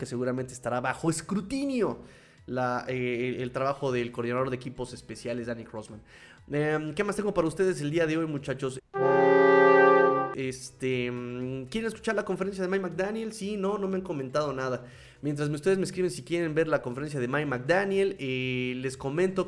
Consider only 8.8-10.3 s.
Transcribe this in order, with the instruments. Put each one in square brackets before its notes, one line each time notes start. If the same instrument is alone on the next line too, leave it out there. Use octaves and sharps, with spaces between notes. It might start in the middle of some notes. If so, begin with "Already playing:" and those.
[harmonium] C#3 F3 [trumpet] G4